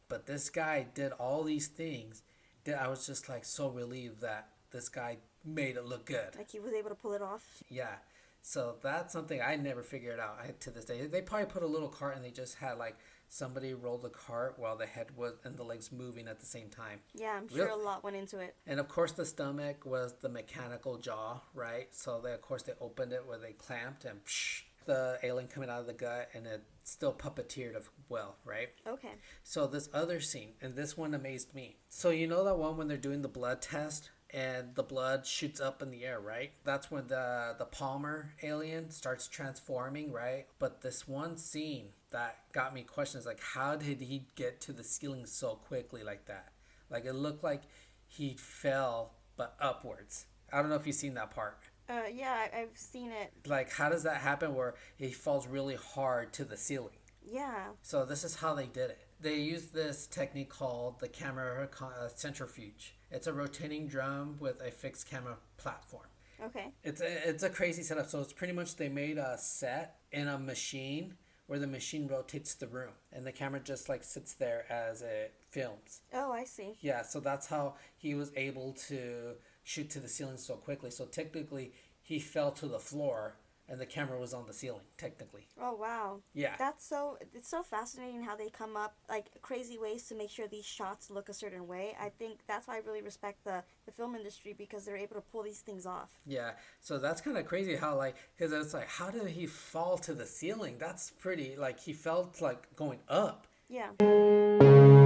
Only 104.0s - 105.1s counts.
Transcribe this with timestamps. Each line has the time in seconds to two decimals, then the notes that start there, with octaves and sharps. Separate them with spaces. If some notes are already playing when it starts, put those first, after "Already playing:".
Already playing: G#3
104.60 C#3